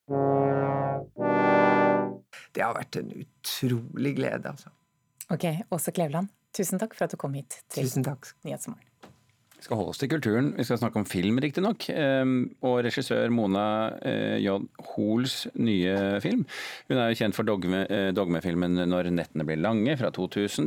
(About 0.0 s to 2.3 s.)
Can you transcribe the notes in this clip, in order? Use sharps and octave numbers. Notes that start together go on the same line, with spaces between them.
G#1 C#3
B2 D#3 G3 D4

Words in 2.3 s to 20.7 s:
det har vært en utrolig glede, altså. Ok, Åse Kleveland, tusen takk for at du kom hit til Nyhetsmorgen. Vi skal holde oss til kulturen. Vi skal snakke om film, riktignok. Ehm, og regissør Mona eh, J. Hoels nye film. Hun er jo kjent for dogme, eh, dogmefilmen 'Når nettene blir lange' fra 2000.